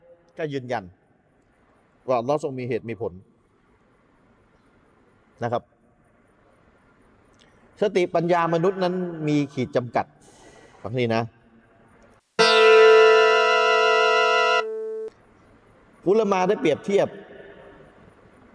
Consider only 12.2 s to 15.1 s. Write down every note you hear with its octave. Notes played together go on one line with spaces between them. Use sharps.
A3 B4 E5 F5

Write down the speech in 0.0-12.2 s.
ก็ยืนยันว่าอัลลอฮ์ทรงมีเหตุมีผลนะครับสติปัญญามนุษย์นั้นมีขีดจำกัดฟังนี้นะ